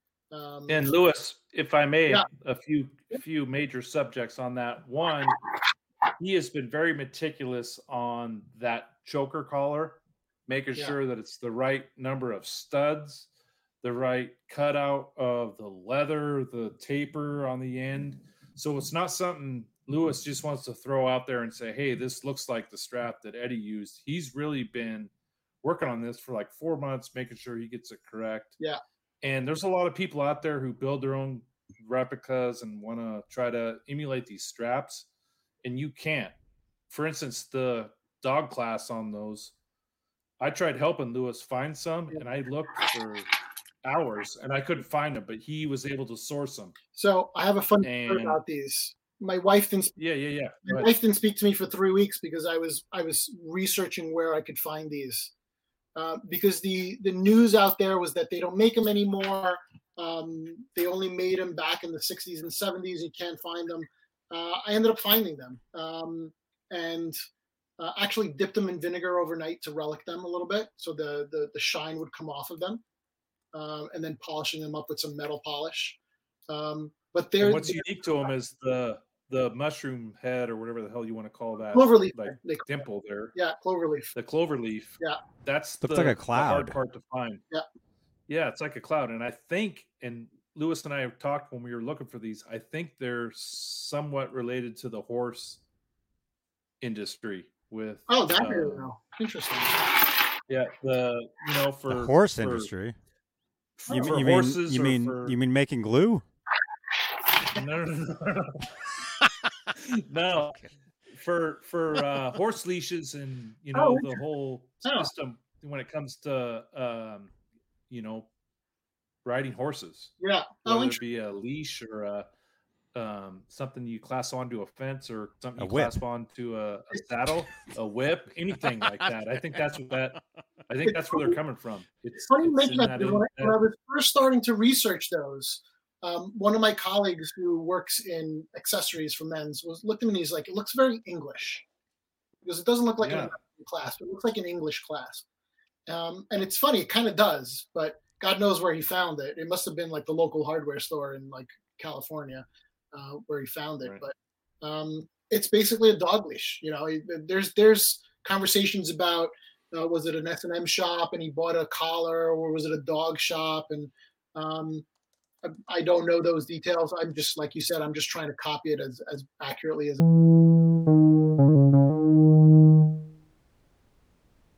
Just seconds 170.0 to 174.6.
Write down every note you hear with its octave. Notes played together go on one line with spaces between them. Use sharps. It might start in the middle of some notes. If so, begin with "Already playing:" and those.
Already playing: E3
D#3
C#3
D#3
C#3
C#3
D#3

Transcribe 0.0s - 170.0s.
Um, And Lewis, if I may, Yeah. a few few major subjects on that. One, he has been very meticulous on that choker collar, making Yeah. sure that it's the right number of studs, the right cutout of the leather, the taper on the end. So it's not something Lewis just wants to throw out there and say, "Hey, this looks like the strap that Eddie used." He's really been working on this for like four months, making sure he gets it correct. Yeah. And there's a lot of people out there who build their own replicas and want to try to emulate these straps, and you can't. For instance, the dog class on those, I tried helping Lewis find some, and I looked for hours and I couldn't find them, but he was able to source them. so I have a fun story about these. My wife didn't Yeah, yeah, yeah. My wife didn't speak to me for three weeks because I was I was researching where I could find these. Uh, because the the news out there was that they don't make them anymore. Um, they only made them back in the 60s and 70s. You can't find them. Uh, I ended up finding them um, and uh, actually dipped them in vinegar overnight to relic them a little bit, so the the, the shine would come off of them, um, and then polishing them up with some metal polish. Um, but they're and what's unique to them is the the mushroom head or whatever the hell you want to call that cloverleaf. like they dimple there. yeah, cloverleaf. The clover leaf. Yeah. That's Looks the, like a the hard part to find. Yeah. Yeah, it's like a cloud. And I think, and Lewis and I have talked when we were looking for these, I think they're somewhat related to the horse industry with Oh, that I uh, didn't. Interesting. Yeah, the you know for the horse for- industry. for You, mean- you mean you mean for- you mean making glue? no, no, no, no, no. no. For for uh, horse leashes and you know Oh, the whole Oh. system when it comes to um, you know riding horses, Yeah. Oh, whether it be a leash or a um, something you class onto a fence or something A you clasp onto a, a saddle, a whip, anything like that. I think that's what that. I think that's where they're coming from. It's, Funny you it's mention in that. that because When, I, when I was first starting to research those, um, one of my colleagues who works in accessories for men's was looked at me and he's like, "It looks very English," because it doesn't look like Yeah. an American clasp. It looks like an English clasp. Um, and it's funny, it kind of does, but God knows where he found it. It must have been like the local hardware store in like California uh, where he found it. Right. But um, it's basically a dog leash. You know, there's there's conversations about uh, was it an S and M shop and he bought a collar, or was it a dog shop? And um, I, don't know those details. I'm just like you said, I'm just trying to copy it as as accurately as